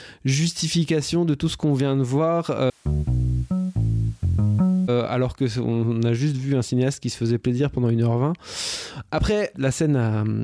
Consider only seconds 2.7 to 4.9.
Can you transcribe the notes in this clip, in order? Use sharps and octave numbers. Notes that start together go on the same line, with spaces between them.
D2
B1
F#3
A1
F1
G#2
F#3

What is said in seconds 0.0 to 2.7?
justification de tout ce qu'on vient de voir